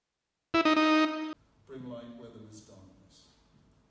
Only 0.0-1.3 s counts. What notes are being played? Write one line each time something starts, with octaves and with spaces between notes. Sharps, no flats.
E4
D#4
D#4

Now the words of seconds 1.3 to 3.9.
bring light where there is darkness.